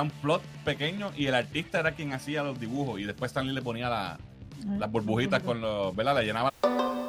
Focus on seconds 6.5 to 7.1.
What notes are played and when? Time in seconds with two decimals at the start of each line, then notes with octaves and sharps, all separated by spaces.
6.63 B3 D5
6.79 C5